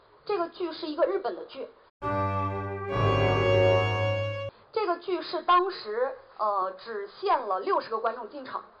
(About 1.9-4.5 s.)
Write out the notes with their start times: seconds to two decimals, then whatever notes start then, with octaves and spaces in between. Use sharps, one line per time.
2.02 G2 D4 G4
2.91 G#1 F#2 D3 C#5
3.47 G#2